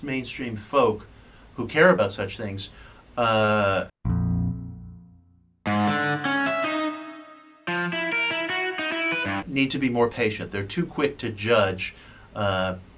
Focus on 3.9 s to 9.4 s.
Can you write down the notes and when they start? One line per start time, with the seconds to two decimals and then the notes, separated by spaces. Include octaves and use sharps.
4.05 A#1 F2
5.67 G#2
5.88 D3
6.25 C#4
6.46 E5
6.64 D#4
7.68 F3
7.93 E4
8.13 A#4
8.31 E4
8.50 F#4
8.79 D#4
8.92 E4
9.12 B4
9.26 G2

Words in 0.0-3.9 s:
mainstream folk who care about such things uh,